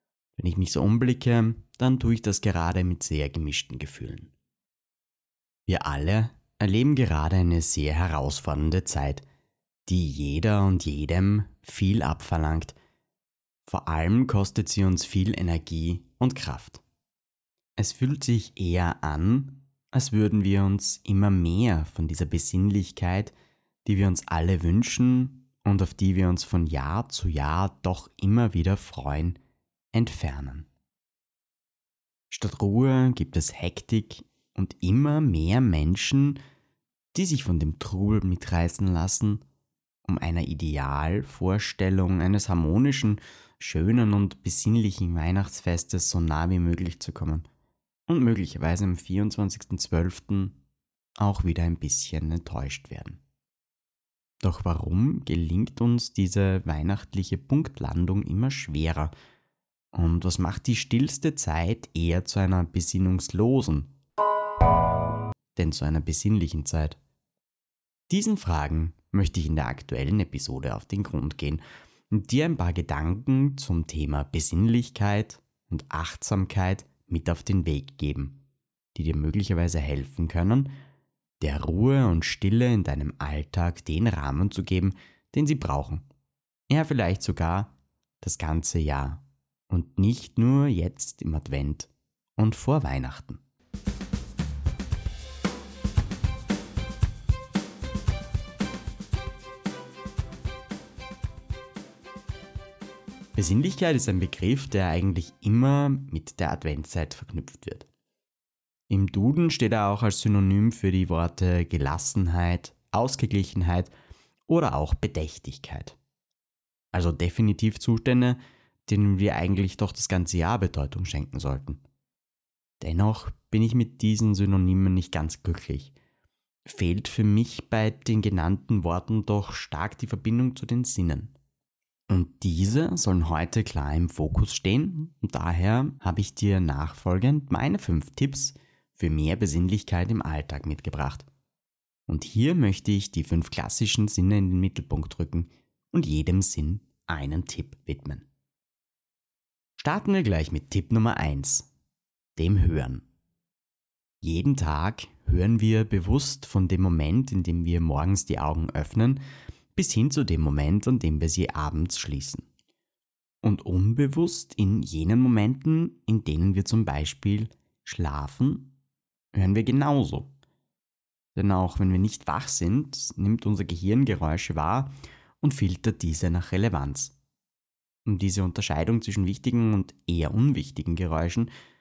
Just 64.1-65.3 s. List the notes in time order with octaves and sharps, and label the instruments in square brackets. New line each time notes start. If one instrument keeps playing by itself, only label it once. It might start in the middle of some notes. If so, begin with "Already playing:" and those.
[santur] G#3 B5
[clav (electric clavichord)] E2 [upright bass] A2 [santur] B3 D5